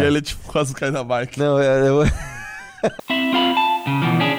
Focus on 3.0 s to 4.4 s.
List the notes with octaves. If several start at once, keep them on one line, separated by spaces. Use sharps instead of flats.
C4 E4 E5
C4 F4 F5 B5
A5
C#3
B2 E3 F3
C#4 D4 G#4